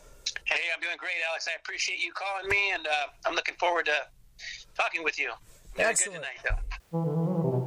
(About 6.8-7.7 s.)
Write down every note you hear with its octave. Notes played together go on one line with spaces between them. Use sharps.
E3
D3
E3
F#3
E3
C3
B2